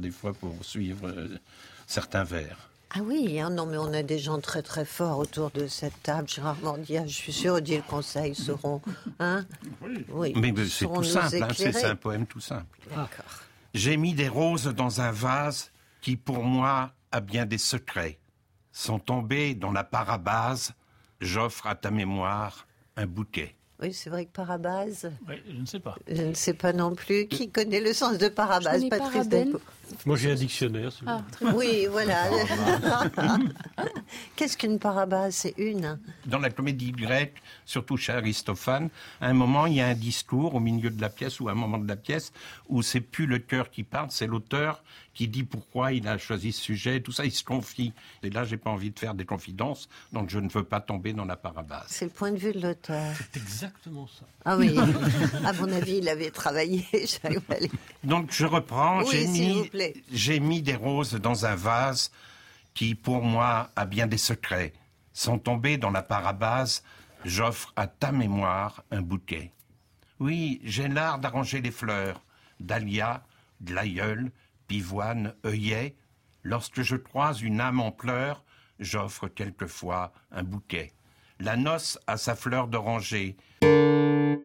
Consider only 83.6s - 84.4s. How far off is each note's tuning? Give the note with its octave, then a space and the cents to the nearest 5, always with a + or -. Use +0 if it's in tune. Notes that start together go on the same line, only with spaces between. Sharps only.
D3 -15 A#4 +0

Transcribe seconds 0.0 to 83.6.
des fois pour suivre euh, certains vers. Ah oui, hein, non mais on a des gens très très forts autour de cette table. Gérard Mordia, je suis sûr, dit le conseil sauront. Hein oui. Mais ben, c'est tout simple, hein, c'est un poème tout simple. D'accord. J'ai mis des roses dans un vase qui, pour moi, a bien des secrets. Sont tombées dans la parabase, j'offre à ta mémoire un bouquet. Oui, c'est vrai que parabase. Ouais, je ne sais pas. Je ne sais pas non plus. Qui connaît le sens de parabase Patrice. Moi, j'ai un dictionnaire. si vous Ah. Oui, voilà. Qu'est-ce qu'une parabase? C'est une. Dans la comédie grecque, surtout chez Aristophane, à un moment, il y a un discours au milieu de la pièce ou à un moment de la pièce où c'est plus le cœur qui parle, c'est l'auteur qui dit pourquoi il a choisi ce sujet, tout ça, il se confie. Et là, j'ai pas envie de faire des confidences, donc je ne veux pas tomber dans la parabase. C'est le point de vue de l'auteur. C'est exactement ça. Ah oui. à mon avis, il avait travaillé. Donc je reprends, Oui, j'ai s'il vous mis, plaît. j'ai mis des roses dans un vase qui, pour moi, a bien des secrets. Sans tomber dans la parabase, j'offre à ta mémoire un bouquet. Oui, j'ai l'art d'arranger les fleurs, dahlia, glaïeul, pivoine, œillet. Lorsque je croise une âme en pleurs, j'offre quelquefois un bouquet. La noce a sa fleur d'oranger,